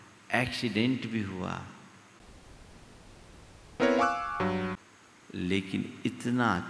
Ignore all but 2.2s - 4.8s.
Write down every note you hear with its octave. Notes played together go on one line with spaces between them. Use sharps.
B3 C4 E4 A#4 B4 C#5
F5 G#5 C#6 D6 E6 F#6
G2 F#3